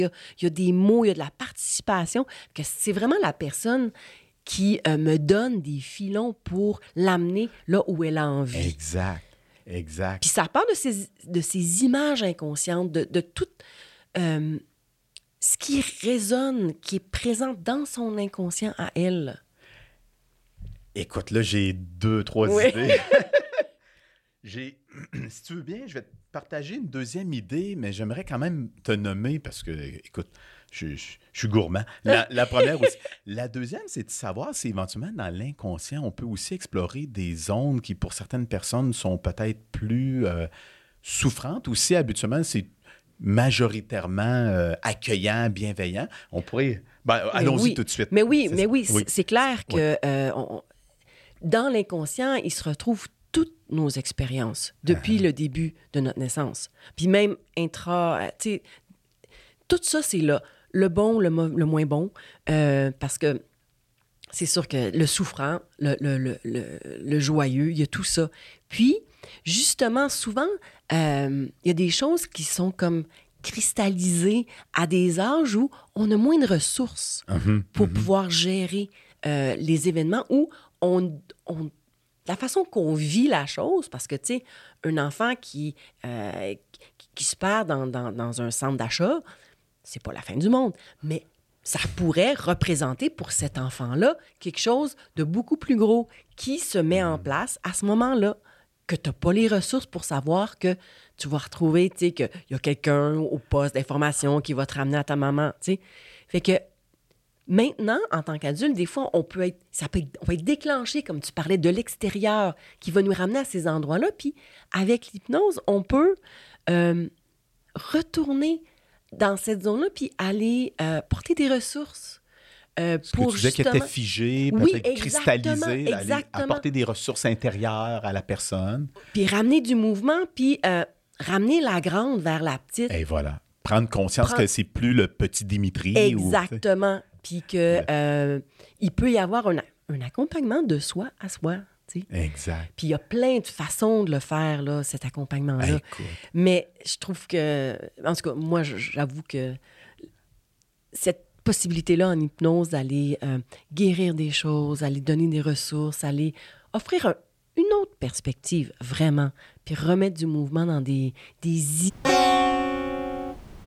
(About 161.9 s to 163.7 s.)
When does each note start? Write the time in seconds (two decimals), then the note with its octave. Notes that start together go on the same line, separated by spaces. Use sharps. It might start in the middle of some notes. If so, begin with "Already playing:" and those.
162.05 C4 C#4 F#4